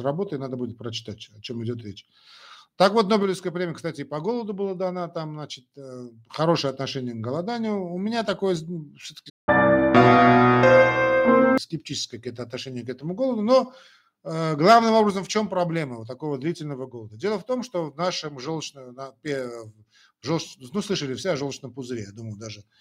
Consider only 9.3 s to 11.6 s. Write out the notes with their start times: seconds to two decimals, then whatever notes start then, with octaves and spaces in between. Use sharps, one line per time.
9.48 C2 D5 A6
9.94 B2 F5
10.63 C5
11.25 A#3 C4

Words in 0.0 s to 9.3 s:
работой, надо будет прочитать, о чем идет речь. Так вот, Нобелевская премия, кстати, и по голоду была дана, там, значит, э, хорошее отношение к голоданию. У меня такое все-таки